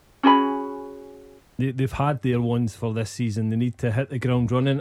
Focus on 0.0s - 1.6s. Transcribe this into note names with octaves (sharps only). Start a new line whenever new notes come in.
C#4 F#4 G#4 B5